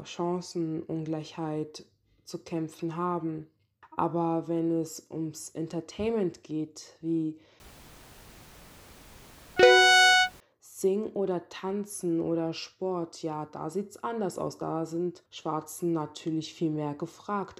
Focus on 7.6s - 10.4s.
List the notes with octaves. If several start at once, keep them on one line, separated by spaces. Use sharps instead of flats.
F#4 B4 F#5